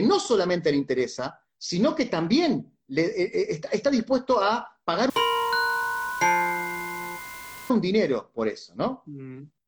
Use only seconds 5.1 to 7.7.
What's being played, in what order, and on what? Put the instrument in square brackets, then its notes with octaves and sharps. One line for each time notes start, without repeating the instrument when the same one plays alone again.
[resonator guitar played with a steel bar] A#4 [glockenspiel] B5 C6
[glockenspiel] F#6
[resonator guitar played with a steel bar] F3 [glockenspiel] C7